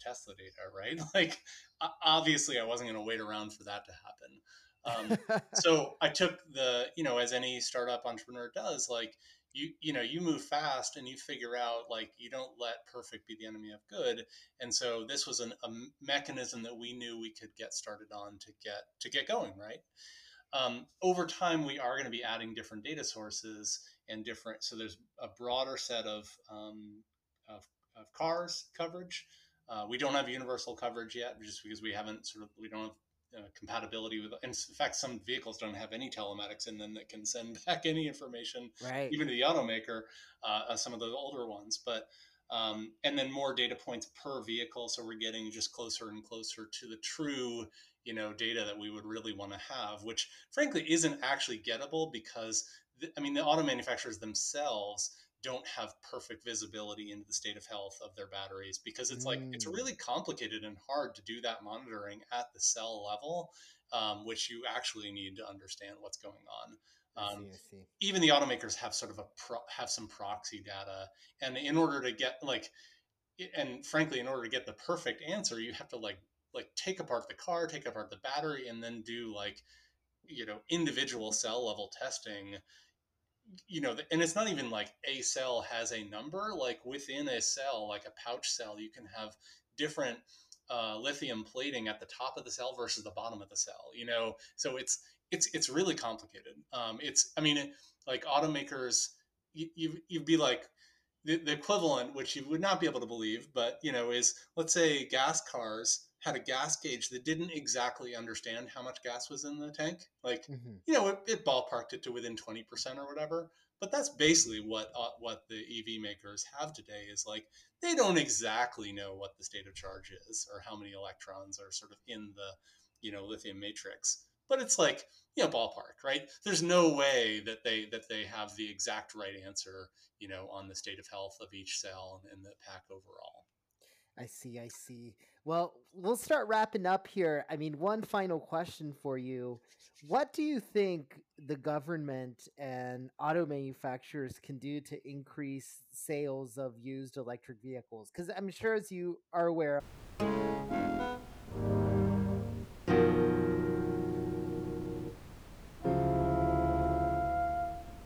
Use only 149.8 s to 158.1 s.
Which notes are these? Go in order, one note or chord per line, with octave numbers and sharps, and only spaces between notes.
A2 C#3 G#3
F1 G2 F5
B3
G#1 D#2 G#2 G3 A#3
F#2 B2 D#3 F3
D2 C#3 F3 F#3 E4 F5